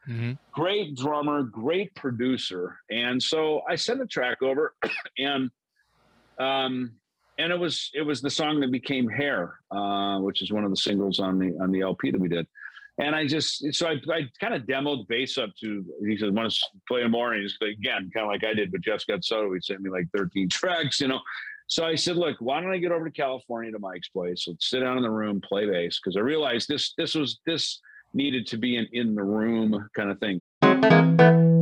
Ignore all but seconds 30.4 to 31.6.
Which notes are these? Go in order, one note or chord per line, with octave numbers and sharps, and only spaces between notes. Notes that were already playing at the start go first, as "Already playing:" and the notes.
F#3 G#3 C4
A3
E3 G#3 A#3
E3 A3 B3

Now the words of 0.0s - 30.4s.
Mm-hmm. Great drummer, great producer, and so I sent a track over, and um, and it was it was the song that became Hair, uh, which is one of the singles on the on the LP that we did. And I just so I, I kind of demoed bass up to he said want to play more and he's again kind of like I did, but Jeff Scott Soto he sent me like 13 tracks, you know. So I said, look, why don't I get over to California to Mike's place? Let's sit down in the room, play bass, because I realized this this was this needed to be an in the room kind of thing.